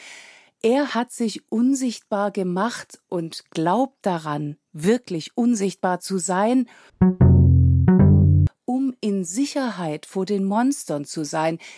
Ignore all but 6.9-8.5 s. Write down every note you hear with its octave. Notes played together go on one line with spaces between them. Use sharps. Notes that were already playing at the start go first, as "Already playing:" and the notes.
F#3
F2 C3 F#3
F#3
F#2 D3 G3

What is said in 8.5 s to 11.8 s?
um in Sicherheit vor den Monstern zu sein.